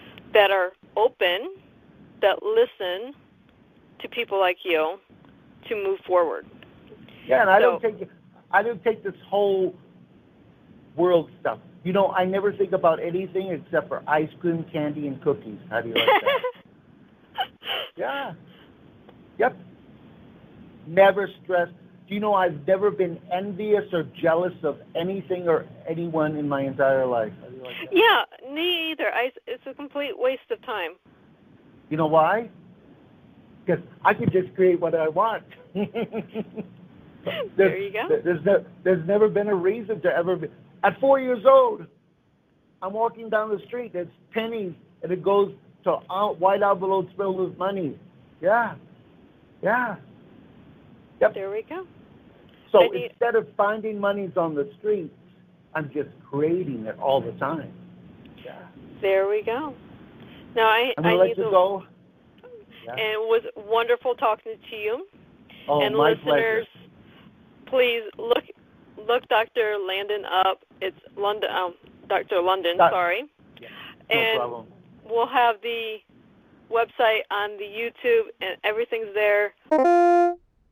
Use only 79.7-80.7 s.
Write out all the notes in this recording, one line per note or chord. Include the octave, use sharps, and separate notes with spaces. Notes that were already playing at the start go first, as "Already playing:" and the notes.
D#4
C4
F4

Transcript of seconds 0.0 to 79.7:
that are open, that listen to people like you to move forward. Yeah, and I don't take I don't take this whole world stuff. You know, I never think about anything except for ice cream, candy, and cookies. How do you like that? yeah. Yep. Never stressed. Do you know I've never been envious or jealous of anything or anyone in my entire life? How do you like that? yeah, me either. I, it's a complete waste of time. You know why? Because I can just create what I want. There you go. There's, no, there's never been a reason to ever be. At four years old, I'm walking down the street. There's pennies, and it goes to out, white envelopes filled with money. Yeah, yeah. Yep. There we go. So instead of finding monies on the streets, I'm just creating it all the time. Yeah. There we go. Now I I'm gonna I let need you the, go. Yeah. and it was wonderful talking to you. oh, and my listeners, pleasure. please look look Dr. Landon up. It's London, um, Dr. London. Sorry. No and problem. we'll have the website on the YouTube, and everything's there.